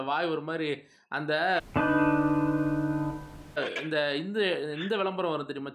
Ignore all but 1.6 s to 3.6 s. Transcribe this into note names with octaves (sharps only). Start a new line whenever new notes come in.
D3 D4 D#4 B4